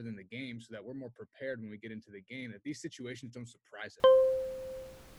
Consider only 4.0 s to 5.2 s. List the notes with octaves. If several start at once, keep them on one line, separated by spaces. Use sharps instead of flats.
C5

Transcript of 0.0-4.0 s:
than the game so that we're more prepared when we get into the game, that these situations don't surprise